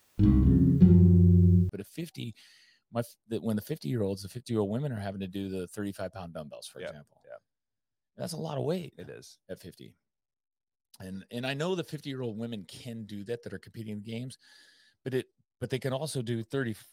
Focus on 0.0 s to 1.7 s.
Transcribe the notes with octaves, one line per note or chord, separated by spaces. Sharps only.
C2 G#2
F2 C#3
F#2 F3 F#3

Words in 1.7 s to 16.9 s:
But at 50, my that when the 50 year olds, the 50 year old women are having to do the 35 pound dumbbells, for Yep, example. yeah. That's a lot of weight It is. at 50. And and I know the 50 year old women can do that that are competing in the games, but it but they can also do 30,